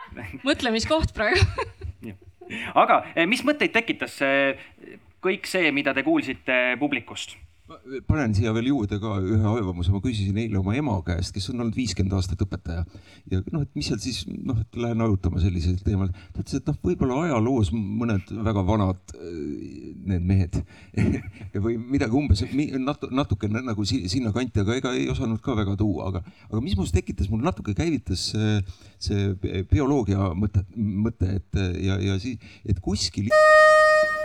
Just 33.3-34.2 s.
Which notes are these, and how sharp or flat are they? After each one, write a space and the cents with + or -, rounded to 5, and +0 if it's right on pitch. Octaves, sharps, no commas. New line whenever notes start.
D#5 -15